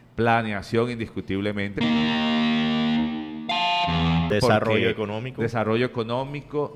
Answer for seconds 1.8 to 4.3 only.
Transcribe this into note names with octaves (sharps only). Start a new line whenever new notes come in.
A#3 D#4
F5 A5
E2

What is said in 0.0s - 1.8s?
planeación indiscutiblemente.